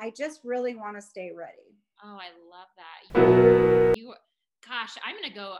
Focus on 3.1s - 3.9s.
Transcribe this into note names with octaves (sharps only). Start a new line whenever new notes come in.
B2 F#3 B3 E4 A#4
B4
A#4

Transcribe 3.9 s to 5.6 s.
You gosh, I'm gonna go.